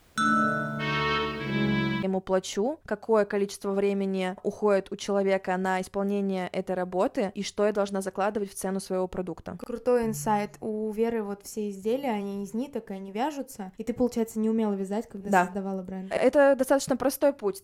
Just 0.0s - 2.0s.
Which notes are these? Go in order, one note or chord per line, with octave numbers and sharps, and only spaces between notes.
B1 D3 D#3 A3 D4 E6 F#6
D2 D#4 F#4 A4
C#2 F#3 G#3 E4